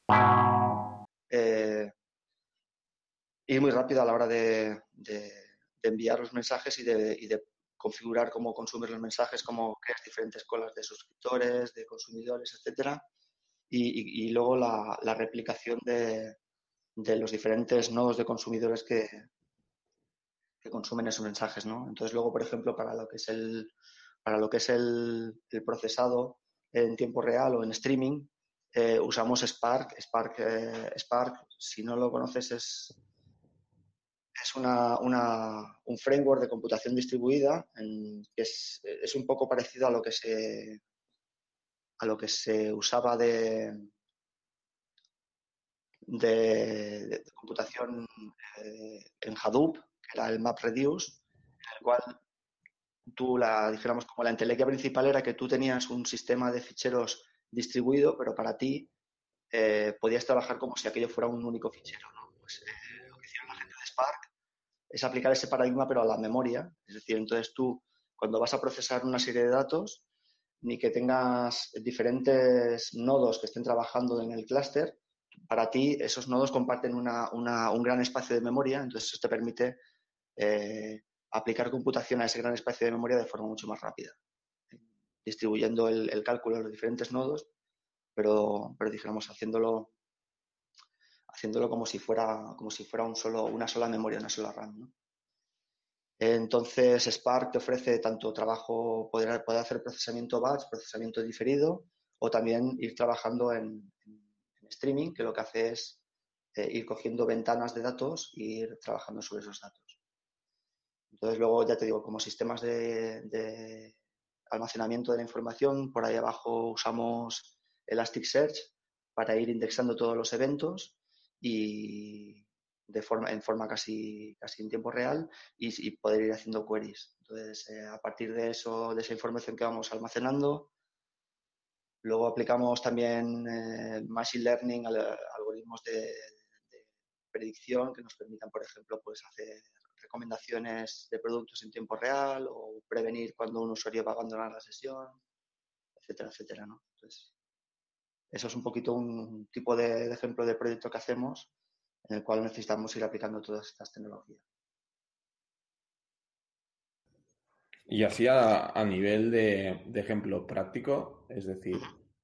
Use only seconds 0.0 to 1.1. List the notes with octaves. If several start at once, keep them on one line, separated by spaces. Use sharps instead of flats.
G#2 B2 E4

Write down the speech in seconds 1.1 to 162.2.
eh, ir muy rápido a la hora de, de, enviar los mensajes y de, y de configurar cómo consumir los mensajes, cómo creas diferentes colas de suscriptores, de consumidores, etcétera. Y, luego la, replicación de, los diferentes nodos de consumidores que, que consumen esos mensajes, ¿no? Entonces luego, por ejemplo, para lo que es el, para lo que es el, procesado en tiempo real o en streaming, eh, usamos Spark. Spark, eh, Spark, si no lo conoces, es, es una, un framework de computación distribuida que es, es, un poco parecido a lo que se a lo que se usaba de, de, computación eh, en Hadoop, era el MapReduce, en el cual tú la, dijéramos, como la entelequia principal era que tú tenías un sistema de ficheros distribuido, pero para ti eh, podías trabajar como si aquello fuera un único fichero. Pues eh, lo que hicieron la gente de Spark es aplicar ese paradigma pero a la memoria. Es decir, entonces tú cuando vas a procesar una serie de datos, ni que tengas diferentes nodos que estén trabajando en el clúster, para ti esos nodos comparten un gran espacio de memoria, entonces eso te permite eh, aplicar computación a ese gran espacio de memoria de forma mucho más rápida, distribuyendo el, cálculo a los diferentes nodos, pero, pero dijéramos haciéndolo haciéndolo como si fuera como si fuera un solo una sola memoria, una sola RAM. Entonces Spark te ofrece tanto trabajo poder, poder hacer procesamiento batch, procesamiento diferido, o también ir trabajando en, streaming, que lo que hace es eh, ir cogiendo ventanas de datos e ir trabajando sobre esos datos. Entonces, luego ya te digo, como sistemas de, almacenamiento de la información, por ahí abajo usamos Elasticsearch para ir indexando todos los eventos y de forma, en forma casi, casi en tiempo real y, poder ir haciendo queries. Entonces, eh, a partir de eso, de esa información que vamos almacenando, luego aplicamos también eh, Machine Learning, algoritmos de, de predicción que nos permitan, por ejemplo, pues hacer recomendaciones de productos en tiempo real o prevenir cuando un usuario va a abandonar la sesión, etcétera, etcétera, ¿no? Entonces, eso es un poquito un tipo de, ejemplo de proyecto que hacemos en el cual necesitamos ir aplicando todas estas tecnologías. Y así a, nivel de, ejemplo práctico, es decir,